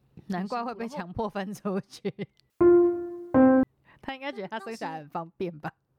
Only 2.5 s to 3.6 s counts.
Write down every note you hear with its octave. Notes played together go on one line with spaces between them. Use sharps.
F4
C4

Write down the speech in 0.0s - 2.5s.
难怪会被强迫分出去。